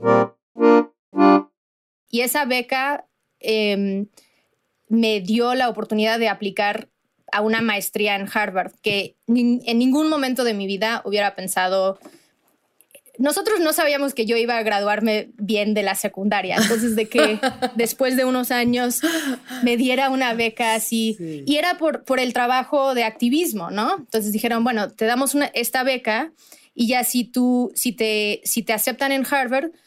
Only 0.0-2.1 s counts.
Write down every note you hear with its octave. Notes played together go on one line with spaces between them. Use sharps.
A#2 G3 C4 A#4 D5
A#3 D4 F4 A#4
G3 D4 F4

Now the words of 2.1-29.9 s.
Y esa beca em, me dio la oportunidad de aplicar a una maestría en Harvard, que en ningún momento de mi vida hubiera pensado nosotros no sabíamos que yo iba a graduarme bien de la secundaria, entonces de que después de unos años me diera una beca así, y era por, por el trabajo de activismo, ¿no? Entonces dijeron, bueno, te damos una, esta beca y ya si tú, si te, si te aceptan en Harvard,